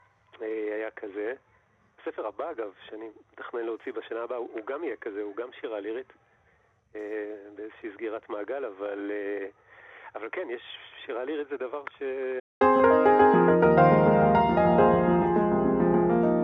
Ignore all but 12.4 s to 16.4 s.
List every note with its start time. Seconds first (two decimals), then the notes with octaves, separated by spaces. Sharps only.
12.61 C4 G#4 C5
12.76 C4 C5
12.84 A#4
12.90 D#4
13.05 D#4 G#4
13.19 C4 G#4
13.33 F3 G#4
13.48 D#4 A#4
13.62 D#2 A#4 D#5
13.77 D#3 C5 F5
13.91 G#3
14.06 G#3
14.20 D#2
14.35 A#1 F5 A#5
14.49 F3
14.57 D#5 G#5
14.64 A#1
14.78 A#1 G#4 C5
14.93 A#1
15.08 F3
15.22 F3
15.36 G#3
15.51 C2
15.65 C3
15.80 F3
15.94 F3
16.10 A#3
16.23 D#4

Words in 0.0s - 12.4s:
היה כזה. הספר הבא, אגב, שאני מתכנן להוציא בשנה הבאה, הוא גם יהיה כזה, הוא גם שירה לירית, באיזושהי סגירת מעגל, אבל, אבל כן, יש, שירה לירית זה דבר ש,